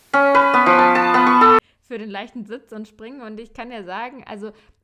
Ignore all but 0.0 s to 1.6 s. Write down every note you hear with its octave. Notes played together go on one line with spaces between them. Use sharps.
C#4
B4
B3
F3
A5
A5
B3
C#6
A4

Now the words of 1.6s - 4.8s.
für den leichten Sitz und Springen. Und ich kann ja sagen, also